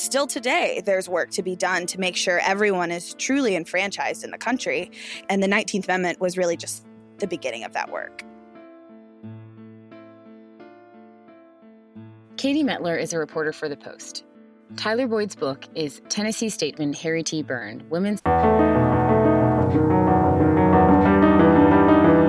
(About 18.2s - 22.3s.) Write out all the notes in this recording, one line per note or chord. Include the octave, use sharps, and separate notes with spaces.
E2
A3
D#4
B2
E2
A3
D#4
B2
F#1
D#3
F#3
E2
F#1
D#3
F#3
E2
G2
G3
D#4
E3
G2
G3
D#4
E3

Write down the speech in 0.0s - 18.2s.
still today there's work to be done to make sure everyone is truly enfranchised in the country. And the 19th amendment was really just the beginning of that work. Katie mettler is a reporter for the post. Tyler boyd's book is tennessee statesman harry t. Burn women's